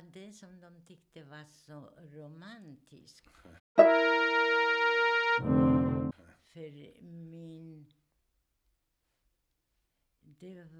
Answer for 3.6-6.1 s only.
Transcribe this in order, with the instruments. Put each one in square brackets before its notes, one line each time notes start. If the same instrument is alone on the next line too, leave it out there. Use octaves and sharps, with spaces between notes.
[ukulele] E4 E5 [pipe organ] A#4
[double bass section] F1 D3 C4